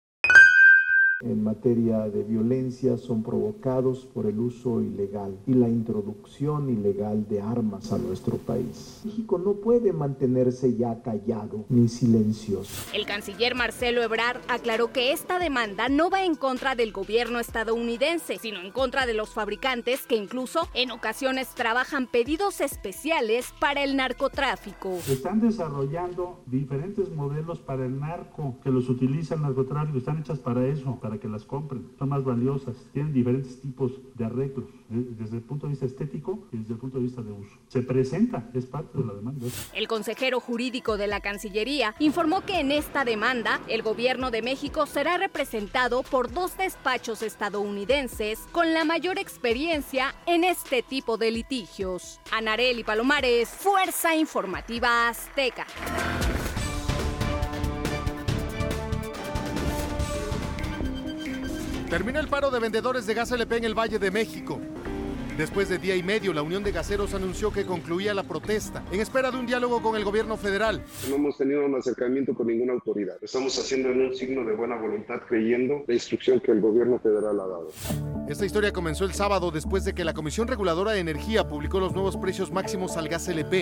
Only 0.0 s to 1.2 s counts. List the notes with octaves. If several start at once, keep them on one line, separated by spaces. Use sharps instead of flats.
D#7
F#6
G6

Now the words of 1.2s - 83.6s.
en materia de violencia son provocados por el uso ilegal y la introducción ilegal de armas a nuestro país. México no puede mantenerse ya callado ni silencioso. El canciller Marcelo Ebrard aclaró que esta demanda no va en contra del gobierno estadounidense, sino en contra de los fabricantes que incluso en ocasiones trabajan pedidos especiales para el narcotráfico. Están desarrollando diferentes modelos para el narco que los utiliza el narcotráfico, están hechas para eso, para que las compren. Son más valiosas, tienen diferentes tipos de arreglos, eh, desde el punto de vista estético y desde el punto de vista de uso. Se presenta, es parte de la demanda. El consejero jurídico de la Cancillería informó que en esta demanda el gobierno de México será representado por dos despachos estadounidenses con la mayor experiencia en este tipo de litigios. Anareli Palomares, Fuerza Informativa Azteca. Termina el paro de vendedores de gas LP en el Valle de México. Después de día y medio, la Unión de Gaseros anunció que concluía la protesta, en espera de un diálogo con el gobierno federal. No hemos tenido un acercamiento con ninguna autoridad. Estamos haciendo en un signo de buena voluntad, creyendo la instrucción que el gobierno federal ha dado. Esta historia comenzó el sábado después de que la Comisión Reguladora de Energía publicó los nuevos precios máximos al gas LP,